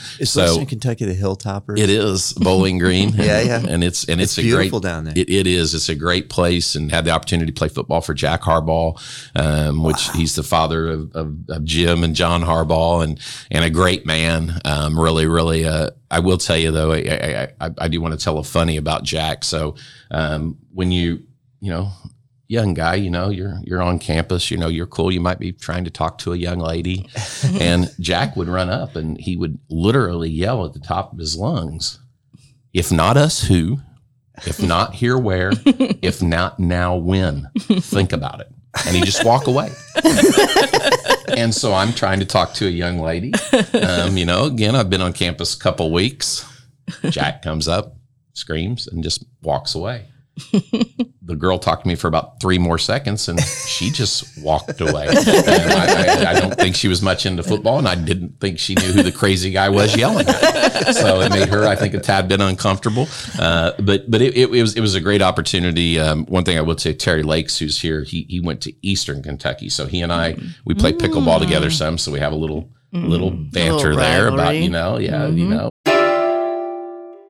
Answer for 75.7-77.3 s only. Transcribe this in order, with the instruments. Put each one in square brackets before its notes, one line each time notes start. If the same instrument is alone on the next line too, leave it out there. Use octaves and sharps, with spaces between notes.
[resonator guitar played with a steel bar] E4 F4 G4 D5 E5